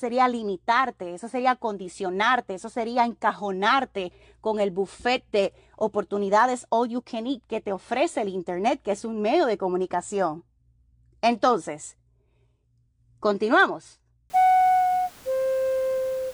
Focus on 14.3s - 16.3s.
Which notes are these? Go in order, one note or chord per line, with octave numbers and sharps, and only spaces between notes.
F#5
C5